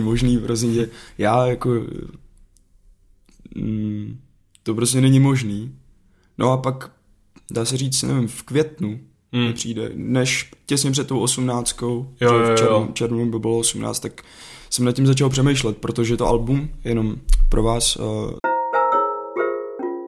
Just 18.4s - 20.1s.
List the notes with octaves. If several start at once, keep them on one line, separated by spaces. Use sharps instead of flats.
E4 C5 E5 A#5
A#4 C5 E5 G#5 A#5 E6
E4 G#4 C#5 E6
F4 G4 G#4 A#4 C5 E5
C#4 F4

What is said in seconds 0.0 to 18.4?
možný, prostě že já jako, mm, to prostě není možný. No a pak, dá se říct, nevím, v květnu mi přijde, než těsně před tou osmnáctkou, Jo, že jo, jo. v červnu, červnu by bylo 18, tak jsem nad tím začal přemýšlet, protože to album, jenom pro vás, uh,